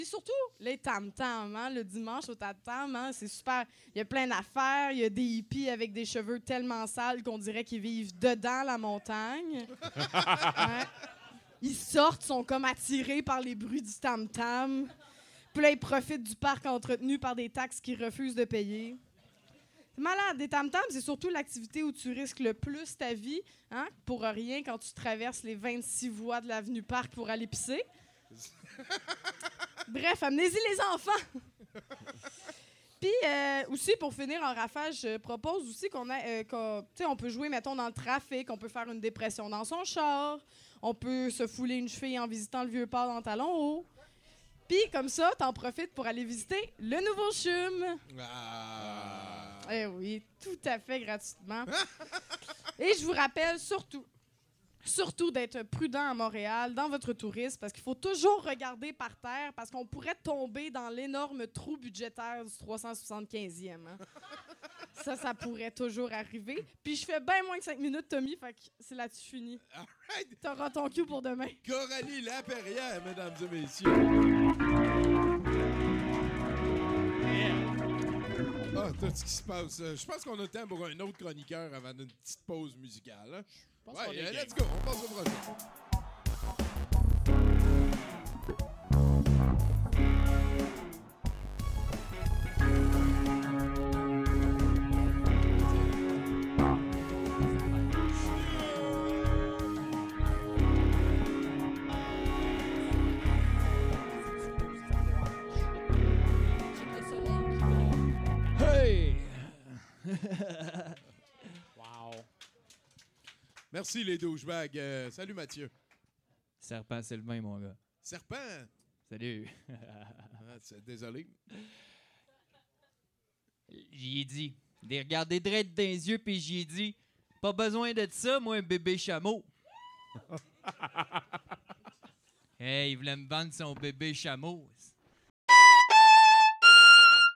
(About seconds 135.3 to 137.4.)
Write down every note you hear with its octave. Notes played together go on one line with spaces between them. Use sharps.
B5
A5
F6